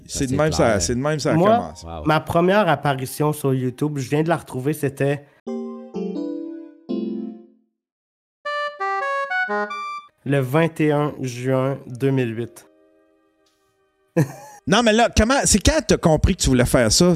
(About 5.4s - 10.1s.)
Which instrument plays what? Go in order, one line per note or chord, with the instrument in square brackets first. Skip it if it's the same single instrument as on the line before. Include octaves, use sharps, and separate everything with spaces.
[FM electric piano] A#3 G4 C5 C6
F#3 G#3 F4 G4 A4
D4 E4 B4
G3 A3 C4 E4 F4
[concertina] D5
G4
C#5
F#5
G#3
D6